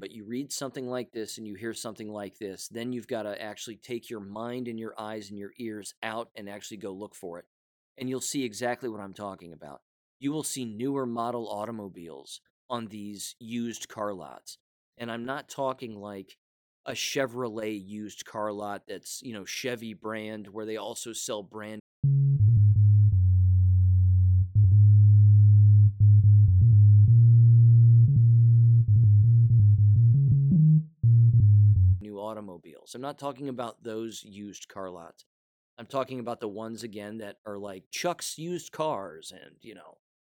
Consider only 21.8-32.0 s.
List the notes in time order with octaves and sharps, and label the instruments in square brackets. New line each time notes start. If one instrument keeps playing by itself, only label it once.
[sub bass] C#3
G#2
A#2
G#2
G#2
F#2
G#2
F#2
G#2
G#2
G#2
F#2
A#2
G#2
A#2
C#3
A#2
G#2
A#2
G#2
A#2
A#2
G#2
G#2
A#2
C#3
A#2
C#3
F#3
D#3
A#2
A#2
G#2
F#2